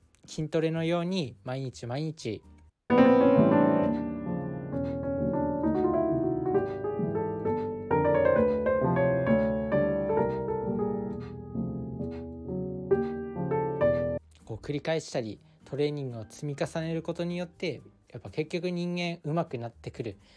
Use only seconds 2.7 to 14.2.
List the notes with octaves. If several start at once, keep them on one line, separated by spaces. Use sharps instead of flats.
A#1 B3
C4
B3
C#4
A2 E3 G3
D4
D#2
C#3 F3
E1 C#4
C#4
D#2 D3 F#3
D4
D2 D#4
F#4
F4
E4
C3 D#3
F#4
F#4
G#1 G4
G#4
G#2 E3
A4
G1 A4
F2 D3 A#4
D5
C#5
C5
D2 B4
C5
C3 F3
C#5
D2 C#5
D3 G3 D5
A4
C2 A#4
A4
A#2 G3
G#4
E1
D2 C3 F3
E2
C#3 F#3
D#2 G4
C#3 F3
A4
E1 D5